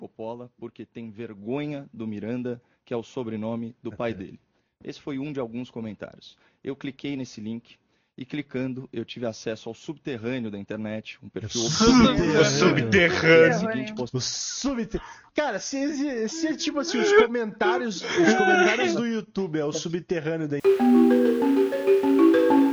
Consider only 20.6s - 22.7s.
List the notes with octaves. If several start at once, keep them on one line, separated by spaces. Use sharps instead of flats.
G4
B3
E4
B4
A#4
C#4
G4
C#5
G4
C#4
E4
B4
C#4